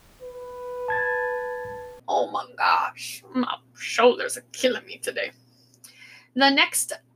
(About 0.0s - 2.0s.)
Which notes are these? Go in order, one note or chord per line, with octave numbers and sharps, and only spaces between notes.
B4
A5 G#6 A6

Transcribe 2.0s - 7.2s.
Oh my gosh, my shoulders are killing me today. The next